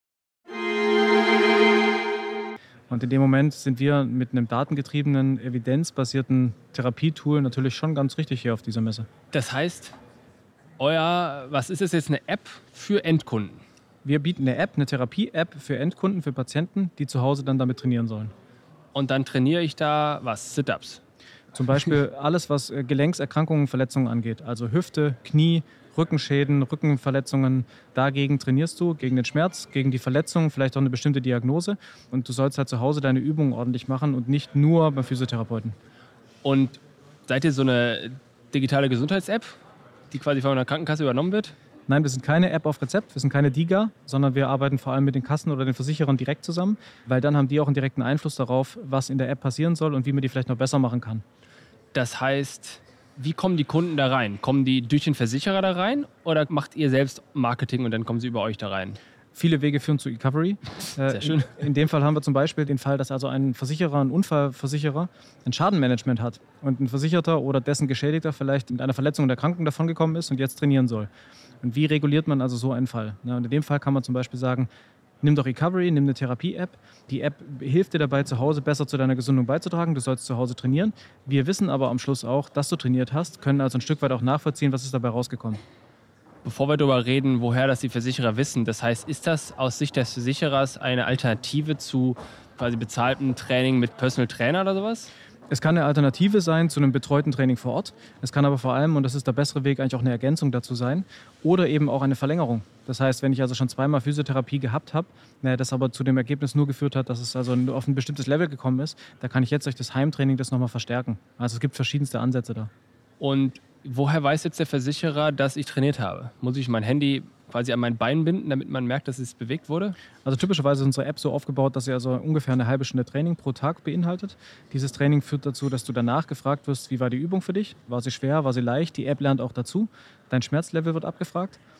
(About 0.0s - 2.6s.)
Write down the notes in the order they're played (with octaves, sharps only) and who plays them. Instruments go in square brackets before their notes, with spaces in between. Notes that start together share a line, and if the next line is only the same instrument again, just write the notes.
[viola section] A3 F4 G#4 G5 A#5 C6